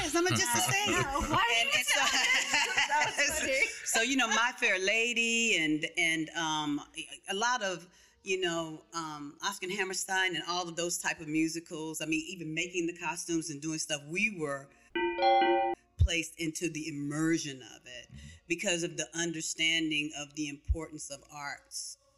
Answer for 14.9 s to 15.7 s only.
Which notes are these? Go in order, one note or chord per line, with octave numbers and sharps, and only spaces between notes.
F4
C#5 G5
F4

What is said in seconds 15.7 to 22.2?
placed into the immersion of it because of the understanding of the importance of arts